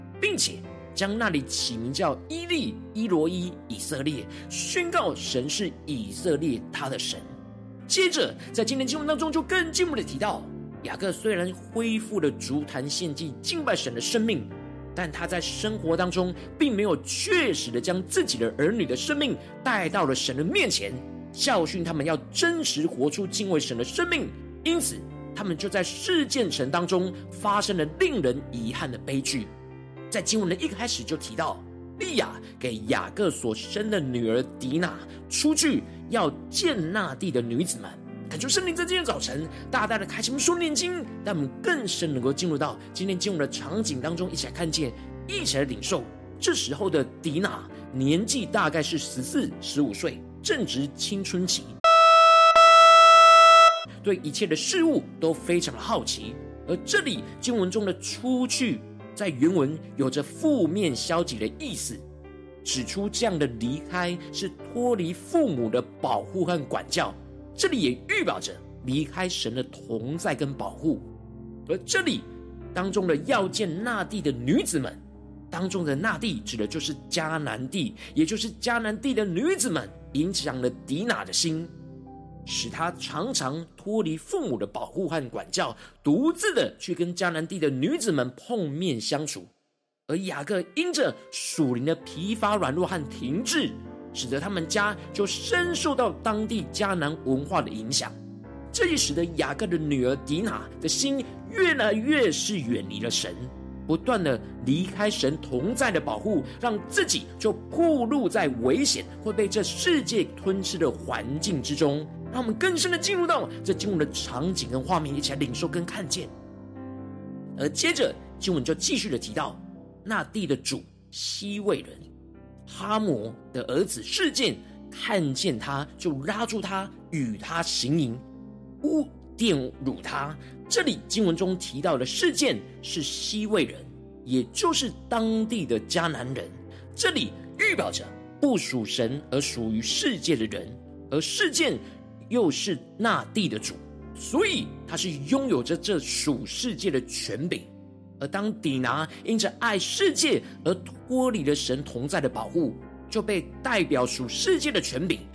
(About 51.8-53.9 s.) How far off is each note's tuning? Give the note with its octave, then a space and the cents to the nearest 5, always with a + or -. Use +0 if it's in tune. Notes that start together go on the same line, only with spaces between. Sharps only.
E5 -5
E5 +0